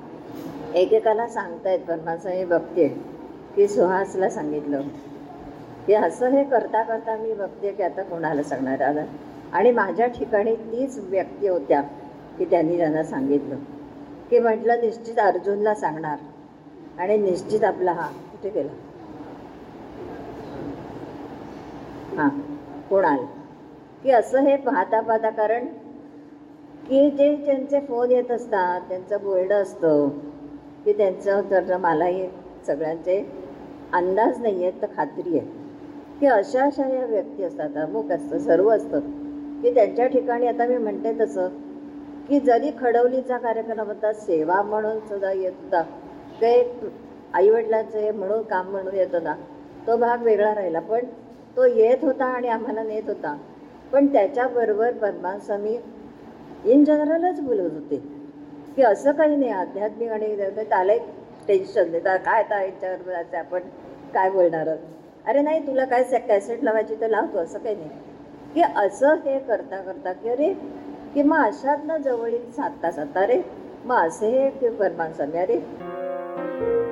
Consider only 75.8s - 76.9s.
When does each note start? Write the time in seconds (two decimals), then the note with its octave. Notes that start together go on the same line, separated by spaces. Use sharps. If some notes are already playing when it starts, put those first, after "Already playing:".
Already playing: F3 C4 F#4 C#5 F5
76.37 F3 C4 D#4
76.61 A#4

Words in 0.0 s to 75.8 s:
एकेकाला सांगतायत परमाचं हे बघते की सुहासला सांगितलं की असं हे करता करता मी बघते की आता कोणाला सांगणार आलं आणि माझ्या ठिकाणी तीच व्यक्ती होत्या की त्यांनी त्यांना सांगितलं की म्हटलं निश्चित अर्जुनला सांगणार. आणि निश्चित आपला हा कुठे गेला? हां कोणाला? की असं हे पाहता पाहता कारण की जे त्यांचे फोन येत असतात त्यांचं बोलणं असतं की त्यांचं तर मलाही सगळ्यांचे अंदाज नाही आहेत तर खात्री आहे. की अशा अशा या व्यक्ती असतात अमुक असतं सर्व असतं की त्यांच्या ठिकाणी आता मी म्हणते तसं की जरी खडवलीचा कार्यक्रम होता सेवा म्हणून सुद्धा येत होता ते आईवडिलांचं हे म्हणून काम म्हणून येत होता तो भाग वेगळा राहिला पण तो येत होता आणि आम्हाला नेत होता. पण त्याच्याबरोबर पद्मास्वामी इन जनरलच बोलत होते. की असं काही नाही आध्यात्मिक आणि त्याला एक टेन्शन देतात काय आता याच्यावर जायचं आपण? काय बोलणार आहोत? अरे नाही तुला काय सॅ कॅसेट लावायची तर लावतो असं काही नाही. की असं हे करता करता की अरे की मग अशातनं जवळील साधता साधता रे मग असे हे की परमानसामी अरे